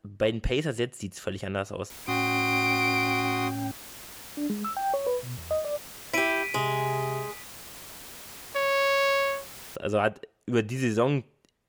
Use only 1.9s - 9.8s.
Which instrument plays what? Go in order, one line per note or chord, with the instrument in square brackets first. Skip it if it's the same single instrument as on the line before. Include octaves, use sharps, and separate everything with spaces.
[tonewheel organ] A2 C#4 G5 [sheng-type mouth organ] F#4 C6 D#6 [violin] D7
[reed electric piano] D4
G#3
E6
G5
C#5
B4
B2
E2
D#5
D5
[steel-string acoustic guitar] E4 G4 [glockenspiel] B6 D7 D#7
[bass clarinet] C3 [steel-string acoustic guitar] G#3
[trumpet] C#5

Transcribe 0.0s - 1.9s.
Bei den Pacers jetzt sieht es völlig anders aus.